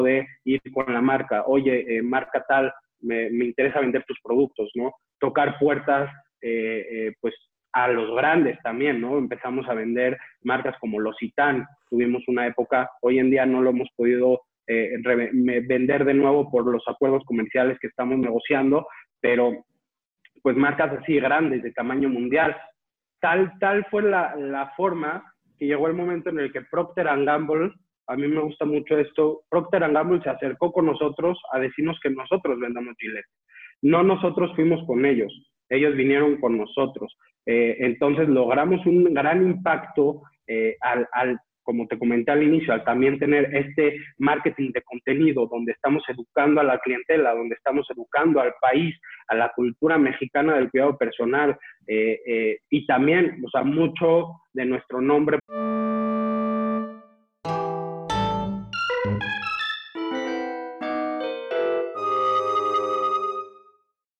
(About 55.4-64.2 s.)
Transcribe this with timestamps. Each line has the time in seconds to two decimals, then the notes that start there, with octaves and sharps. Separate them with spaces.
55.50 A3 D5
57.45 E3 G4
58.10 A1 G3 A4
58.73 F6
58.90 B4
59.05 G#2
59.21 G#5
59.42 E6
59.59 A6
59.95 E4 A4 B5
60.11 C4 C5 B6
60.25 E4 B4 F#5 G6
60.81 B3 D#4 D#5 F#5 D6 G6
61.20 A#4 C5
61.51 F4 G4 A4 B4 E5
61.96 G#2 G4 D#6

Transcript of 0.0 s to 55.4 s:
de ir con la marca, oye, eh, marca tal, me, me, interesa vender tus productos, ¿no? Tocar puertas, pues a los grandes también, ¿no? Empezamos a vender marcas como Lositán, tuvimos una época, hoy en día no lo hemos podido eh, vender de nuevo por los acuerdos comerciales que estamos negociando, pero pues marcas así grandes, de tamaño mundial. Tal, tal fue la, la forma que llegó el momento en el que Procter Gamble, a mí me gusta mucho esto, Procter Gamble se acercó con nosotros a decirnos que nosotros vendamos Gillette. No nosotros fuimos con ellos, ellos vinieron con nosotros. Eh, entonces logramos un gran impacto eh, al, como te comenté al inicio, al también tener este marketing de contenido donde estamos educando a la clientela, donde estamos educando al país, a la cultura mexicana del cuidado personal, eh, y también, o sea, mucho de nuestro nombre